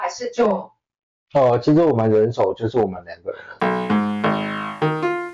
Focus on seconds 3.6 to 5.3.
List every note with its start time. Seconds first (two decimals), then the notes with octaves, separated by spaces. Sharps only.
3.62 B1
3.90 G#2
4.24 G#1
4.82 D#3
5.03 F4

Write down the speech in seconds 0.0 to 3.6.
还是就？呃，其实我们人手就是我们两个人，